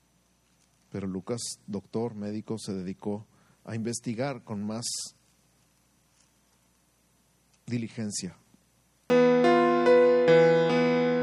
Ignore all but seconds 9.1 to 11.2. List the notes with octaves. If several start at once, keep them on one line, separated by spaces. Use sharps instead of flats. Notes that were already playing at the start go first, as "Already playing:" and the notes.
Already playing: E3 B3
F4
B4
E3
B3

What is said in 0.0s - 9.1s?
Pero Lucas, doctor, médico, se dedicó a investigar con más diligencia.